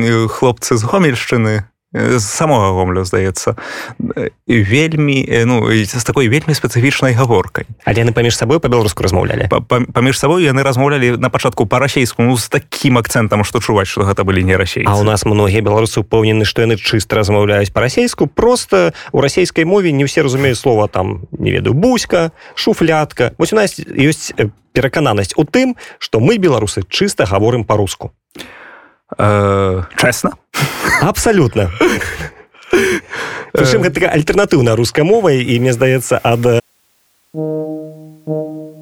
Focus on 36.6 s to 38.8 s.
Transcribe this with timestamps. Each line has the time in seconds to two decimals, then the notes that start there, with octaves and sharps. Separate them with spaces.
37.35 D#3
38.27 D#3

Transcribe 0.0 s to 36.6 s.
хлопцы з гомельшчыны самога гомлю здаецца вельмі ну з такой вельмі спецыфічнай гаворкай але яны паміж сабой па-беларуску размаўлялі паміж сабой яны размаўлялі на пачатку па-расейску ну з такім акцэнтам што чуваць што гэта былі не расей А у нас многія беларусы упэўнены што яны чыста размаўляюць па-расейску просто у расійскай мове не ўсе разумеюць слова там не ведаю бузька шуфлятка. Вось у нас ёсць перакананасць у тым што мы беларусы чыста гаворым па-руску э, чэсна абсолютно. Прычым гэта альтэрнатыўна рускай мовай і мне здаецца ад